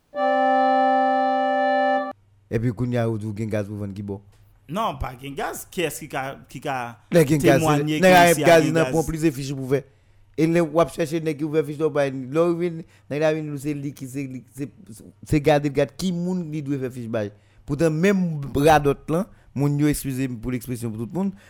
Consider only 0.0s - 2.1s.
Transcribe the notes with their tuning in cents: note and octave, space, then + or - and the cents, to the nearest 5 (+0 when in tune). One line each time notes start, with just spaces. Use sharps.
C4 +0 D5 -5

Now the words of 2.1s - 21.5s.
Et puis kounya ou du gen gaz pour vendre qui bon. Non, pas gen gaz. Qui est-ce qui a, qui a Les témoigné nèg a que ici, gaz gen nan prend plus de fiche pour faire. Et les wap chercher nèg qui ouvert fiche là bail. Nèg la vinn c'est li qui c'est c'est c'est garder garde qui moun li doit faire fiche bail. Pourtant même bras d'autre là moun yo excusez pour l'expression pour tout le monde